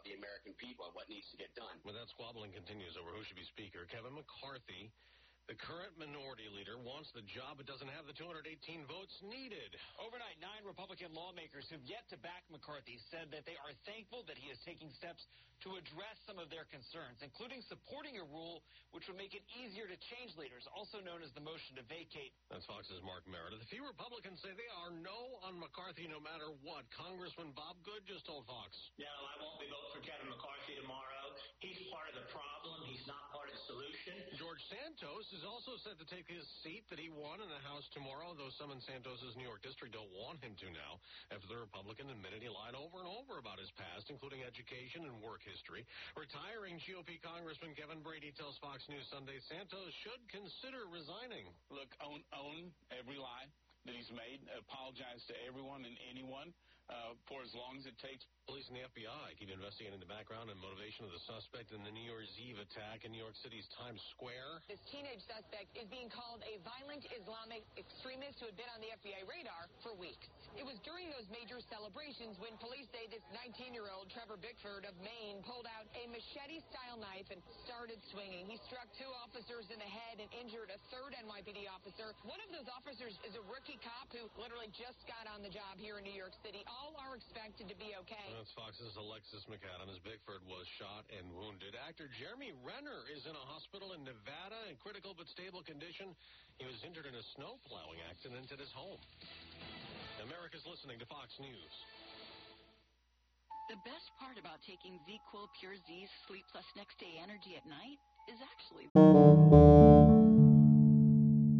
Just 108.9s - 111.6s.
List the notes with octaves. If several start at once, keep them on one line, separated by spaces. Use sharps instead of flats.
D#3 F#3
D3
D#3
D#2 D3
A3
A3
D3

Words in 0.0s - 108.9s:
the American people and what needs to get done. When that squabbling continues over who should be Speaker, Kevin McCarthy the current minority leader wants the job but doesn't have the 218 votes needed. Overnight, nine Republican lawmakers who've yet to back McCarthy said that they are thankful that he is taking steps to address some of their concerns, including supporting a rule which would make it easier to change leaders, also known as the motion to vacate. That's Fox's Mark Meredith. A few Republicans say they are no on McCarthy no matter what. Congressman Bob Good just told Fox. No, I won't be voting for Kevin McCarthy tomorrow. He's part of the problem. He's not part of the solution. George Santos is also set to take his seat that he won in the House tomorrow, though some in Santos's New York district don't want him to now, after the Republican admitted he lied over and over about his past, including education and work history. Retiring GOP Congressman Kevin Brady tells Fox News Sunday Santos should consider resigning. Look, own, own every lie that he's made, apologize to everyone and anyone uh, for as long as it takes. Police and the FBI keep investigating the background and motivation of the suspect in the New Year's Eve attack in New York City's Times Square. This teenage suspect is being called a violent Islamic extremist who had been on the FBI radar for weeks. It was during those major celebrations when police say this 19-year-old Trevor Bickford of Maine pulled out a machete-style knife and started swinging. He struck two officers in the head and injured a third NYPD officer. One of those officers is a rookie cop who literally just got on the job here in New York City. All are expected to be okay. Fox's Alexis McAdams. Bickford was shot and wounded. Actor Jeremy Renner is in a hospital in Nevada in critical but stable condition. He was injured in a snow plowing accident at his home. America's listening to Fox News. The best part about taking ZzzQuil Pure Z's Sleep Plus Next Day Energy at night is actually